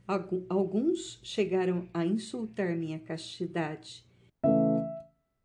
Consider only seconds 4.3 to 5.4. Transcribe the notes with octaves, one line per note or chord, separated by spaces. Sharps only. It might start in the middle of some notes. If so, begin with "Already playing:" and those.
C#3 E3 A3 E5